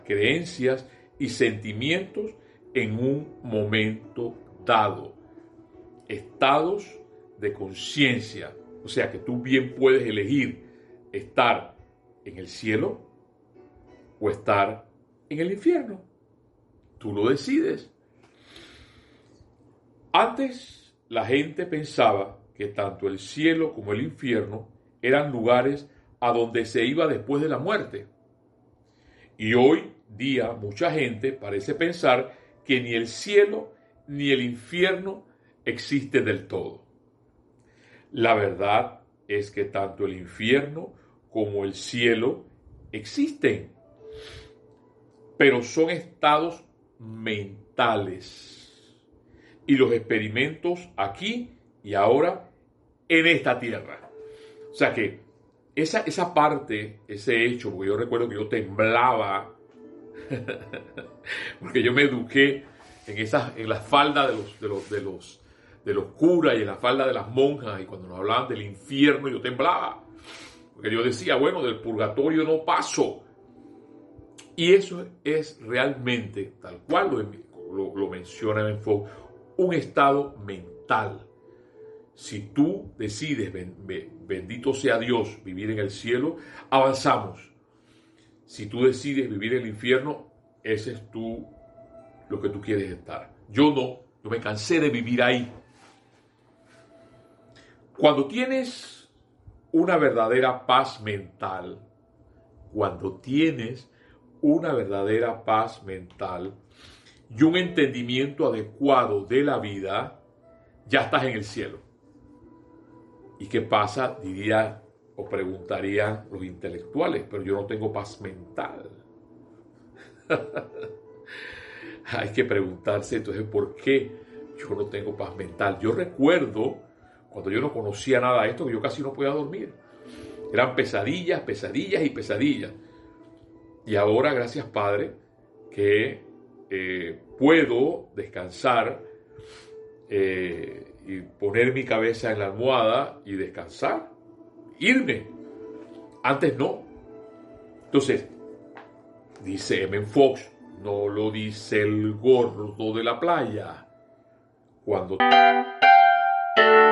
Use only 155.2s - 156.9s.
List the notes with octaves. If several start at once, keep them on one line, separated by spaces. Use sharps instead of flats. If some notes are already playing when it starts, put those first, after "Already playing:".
Already playing: B3 G4
F5 G5
F5 G5
A3 D4 F#4 A4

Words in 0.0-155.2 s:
creencias y sentimientos en un momento dado. Estados de conciencia. O sea que tú bien puedes elegir estar en el cielo o estar en el infierno. Tú lo decides. Antes la gente pensaba que tanto el cielo como el infierno eran lugares a donde se iba después de la muerte. Y hoy día mucha gente parece pensar que ni el cielo ni el infierno existe del todo. La verdad es que tanto el infierno como el cielo existen, pero son estados mentales. Y los experimentos aquí y ahora en esta tierra. O sea que esa, esa parte, ese hecho, porque yo recuerdo que yo temblaba, porque yo me eduqué en, esas, en la falda de los, de, los, de, los, de los curas y en la falda de las monjas, y cuando nos hablaban del infierno yo temblaba, porque yo decía, bueno, del purgatorio no paso. Y eso es realmente, tal cual lo, lo, menciona en un estado mental si tú decides, bendito sea Dios, vivir en el cielo, avanzamos. Si tú decides vivir en el infierno, ese es tú lo que tú quieres estar. Yo no, yo me cansé de vivir ahí. Cuando tienes una verdadera paz mental, cuando tienes una verdadera paz mental y un entendimiento adecuado de la vida, ya estás en el cielo. ¿Y qué pasa? Diría o preguntarían los intelectuales, pero yo no tengo paz mental. Hay que preguntarse entonces por qué yo no tengo paz mental. Yo recuerdo cuando yo no conocía nada de esto yo casi no podía dormir. Eran pesadillas, pesadillas y pesadillas. Y ahora, gracias Padre, que eh, puedo descansar eh, y poner mi cabeza en la almohada y descansar, irme. Antes no. Entonces, dice M. Fox, no lo dice el gordo de la playa. Cuando